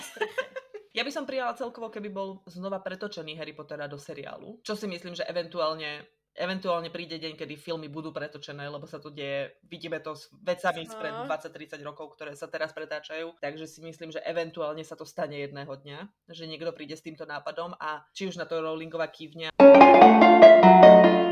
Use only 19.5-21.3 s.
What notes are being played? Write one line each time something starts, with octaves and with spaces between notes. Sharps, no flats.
C#4 A5
G5
F4 G#5
F5
A3 F#5
F4 F5
F4 E5
F#3
A3 D#5
F4